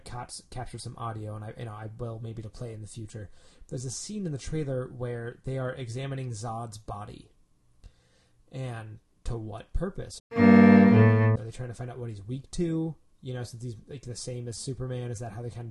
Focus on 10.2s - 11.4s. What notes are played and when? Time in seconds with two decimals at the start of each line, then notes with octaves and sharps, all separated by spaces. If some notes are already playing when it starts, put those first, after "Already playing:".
10.33 G2 A#3
10.92 A2